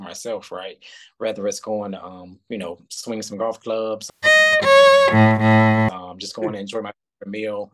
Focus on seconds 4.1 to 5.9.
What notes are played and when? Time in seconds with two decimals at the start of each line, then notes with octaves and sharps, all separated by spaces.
4.24 D#5
4.63 C#5
5.12 A2
5.41 A2